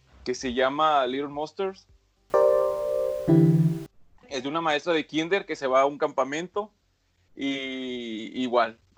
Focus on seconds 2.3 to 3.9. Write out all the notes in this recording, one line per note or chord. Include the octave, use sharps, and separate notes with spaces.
G4 A#4 C5 D5
D3 E3 E4 G4